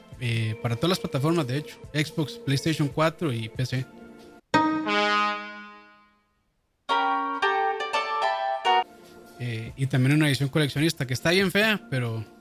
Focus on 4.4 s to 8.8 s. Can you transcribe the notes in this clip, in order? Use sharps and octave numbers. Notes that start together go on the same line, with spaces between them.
D#4
G#3
C#4 A#4 G5 B5
G4 A4 A5 A#5
D5
A4 C#5 D5 A5
E5 G5 A5 B5
B3 F#4 A#4